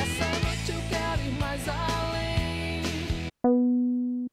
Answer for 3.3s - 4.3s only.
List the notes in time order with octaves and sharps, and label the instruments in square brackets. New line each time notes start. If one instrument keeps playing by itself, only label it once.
[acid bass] B3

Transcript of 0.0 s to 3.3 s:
Essa noite eu quero ir mais além.